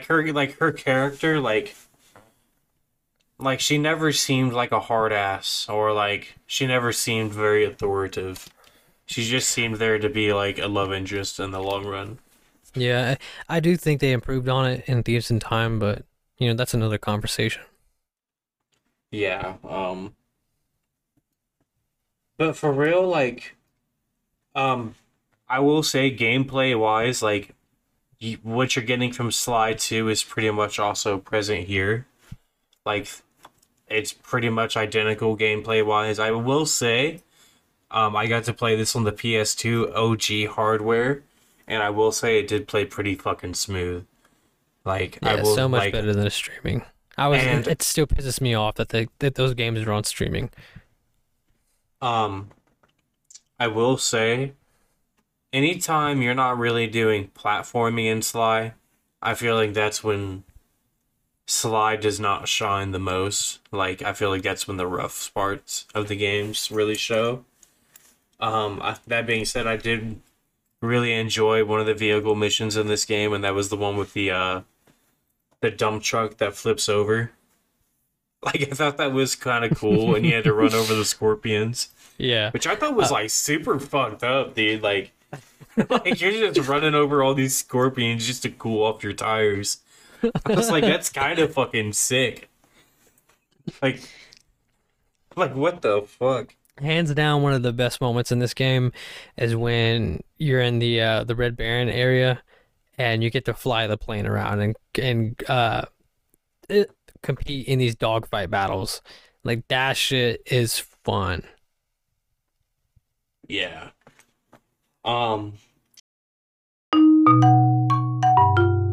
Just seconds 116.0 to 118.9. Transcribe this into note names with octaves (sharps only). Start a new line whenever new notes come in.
D#4
B2
F#5
C#6
F#5
G2
F4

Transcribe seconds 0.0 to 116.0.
her like her character like like she never seemed like a hard ass or like she never seemed very authoritative. She just seemed there to be like a love interest in the long run. Yeah, I do think they improved on it in thieves in time, but you know that's another conversation. Yeah, um but for real like um I will say gameplay wise like what you're getting from Sly 2 is pretty much also present here. Like it's pretty much identical gameplay wise. I will say um I got to play this on the PS2 OG hardware and I will say it did play pretty fucking smooth. Like I Yeah, will so much like better than the streaming. I was. And- it still pisses me off that they that those games are on streaming. Um, I will say, anytime you're not really doing platforming in Sly, I feel like that's when Sly does not shine the most. Like, I feel like that's when the rough parts of the games really show. Um, I, that being said, I did really enjoy one of the vehicle missions in this game, and that was the one with the uh, the dump truck that flips over. Like, I thought that was kind of cool, and you had to run over the scorpions. Yeah, Which I thought was like super fucked up, dude. Like, like you're just running over all these scorpions just to cool off your tires. I was like, that's kind of fucking sick. Like, like what the fuck? hands down one of the best moments in this game is when you're in the uh, the Red Baron area and you get to fly the plane around and and uh, it, compete in these dogfight battles. Like that shit is fun. Yeah. Um,